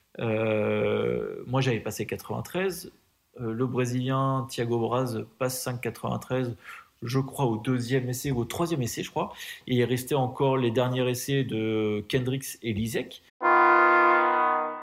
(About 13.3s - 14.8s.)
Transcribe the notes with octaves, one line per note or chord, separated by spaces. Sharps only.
D#3 B3 F4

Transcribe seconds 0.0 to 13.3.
Euh, moi, j'avais passé 93. Euh, le Brésilien Thiago Braz passe 5,93 je crois, au deuxième essai ou au troisième essai, je crois. Et il restait encore les derniers essais de Kendricks et Lisek.